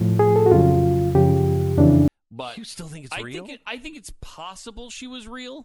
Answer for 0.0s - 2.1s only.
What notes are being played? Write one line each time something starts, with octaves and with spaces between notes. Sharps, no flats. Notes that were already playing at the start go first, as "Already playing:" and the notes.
Already playing: A2 F3
G#4
A4
F#4
F2 C#3 F#3 F4
F#2 C#3 F3 G4
F2 C#3 E3 D4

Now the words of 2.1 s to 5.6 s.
but You still think it's I real? Think it, I think it's possible she was real.